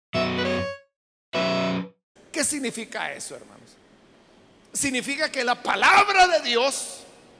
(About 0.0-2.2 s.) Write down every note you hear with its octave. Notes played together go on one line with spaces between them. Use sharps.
F#2 F#3 B3 F#4 E5
B4
C#5
F#3 C#4 F#4 B4 E5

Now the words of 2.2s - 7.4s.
¿Qué significa eso, hermanos? Significa que la palabra de Dios